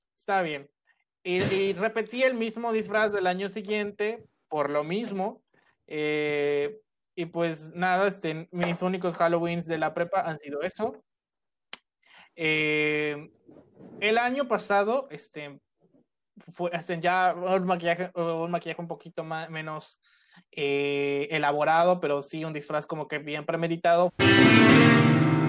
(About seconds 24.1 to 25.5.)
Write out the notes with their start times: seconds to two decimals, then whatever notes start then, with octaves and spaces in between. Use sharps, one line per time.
24.20 A2 C3 G3
24.38 C3
24.44 A#2 D3 A3
24.69 C3 D#3 A#3